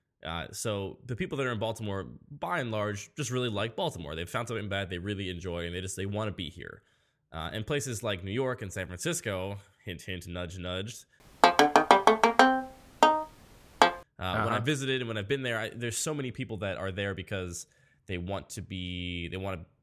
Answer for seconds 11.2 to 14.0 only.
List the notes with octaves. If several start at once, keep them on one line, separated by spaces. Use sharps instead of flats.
F3
D3
D#3
G3
A3
A#3
C4
D#4
F3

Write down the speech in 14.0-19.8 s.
Uh, uh-huh. When I visited and when I've been there, I, there's so many people that are there because they want to be they want to